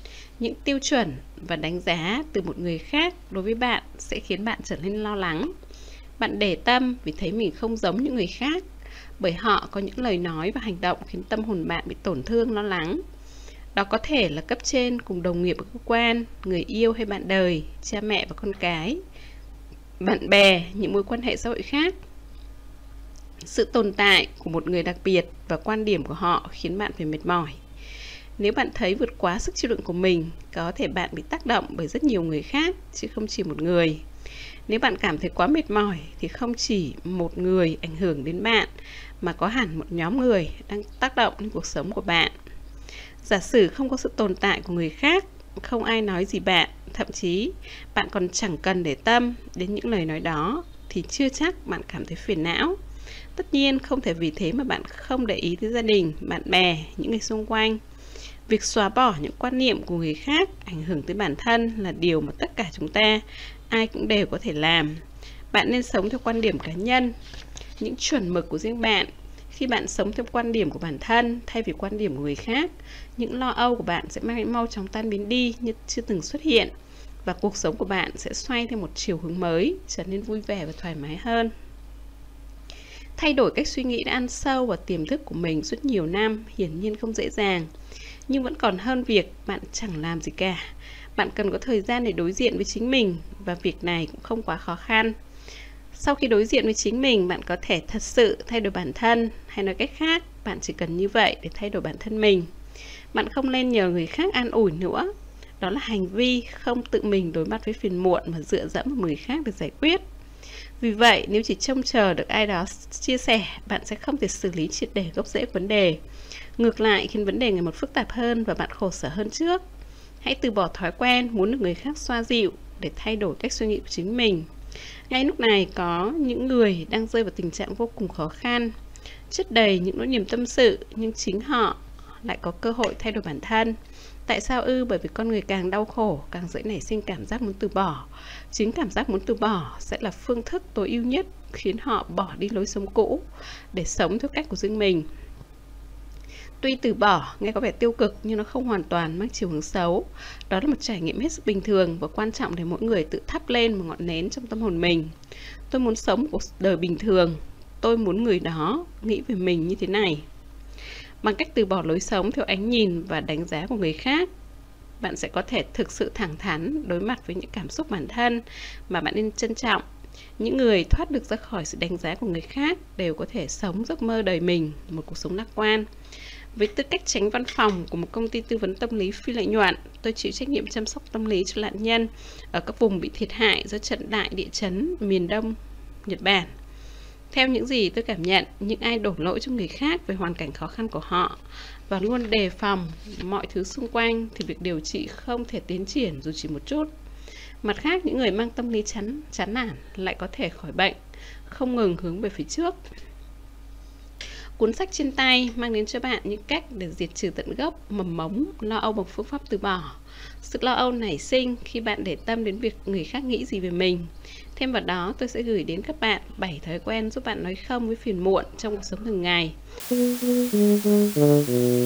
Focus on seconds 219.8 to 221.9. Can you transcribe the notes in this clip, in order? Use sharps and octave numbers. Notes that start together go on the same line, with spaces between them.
B3
B3
G#3
G#3
D3
B2